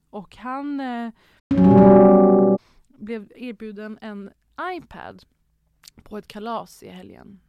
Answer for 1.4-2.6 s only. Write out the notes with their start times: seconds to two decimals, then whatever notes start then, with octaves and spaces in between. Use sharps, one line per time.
1.51 C#4
1.58 F#3
1.64 G3
1.71 B2
1.78 F#3